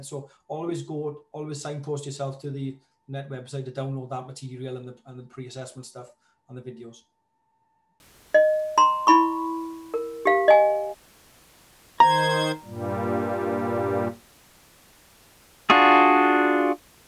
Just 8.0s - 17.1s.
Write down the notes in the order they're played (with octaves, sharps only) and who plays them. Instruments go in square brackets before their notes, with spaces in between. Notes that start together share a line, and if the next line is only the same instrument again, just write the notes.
[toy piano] D#5
A#5 C6
E4 B5 C#6
A#4
G4 F5
D#5 G#5
[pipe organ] D#3 C5 G#6 [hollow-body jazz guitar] A#5
[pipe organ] G2 A#2 G3
[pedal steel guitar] D4 F4 F#4 G#4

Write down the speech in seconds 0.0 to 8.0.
So always go, always signpost yourself to the net website to download that material and the, and the pre-assessment stuff and the videos.